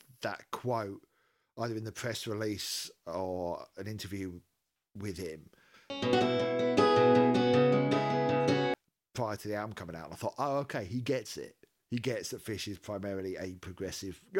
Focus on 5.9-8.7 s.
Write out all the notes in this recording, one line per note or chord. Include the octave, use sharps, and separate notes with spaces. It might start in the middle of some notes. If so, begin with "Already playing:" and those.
Already playing: C#4
B2
F#4
B2 E4
B2
B3
B3 E4 G#4
B2
B2
B3 C#4 F#4
C#3
G#3
C#3 E4 G#4
B3
C#3
B3 C#4 F#4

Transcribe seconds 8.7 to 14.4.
prior to the album coming out. And I thought, oh, okay, he gets it. He gets that Fish is primarily a progressive.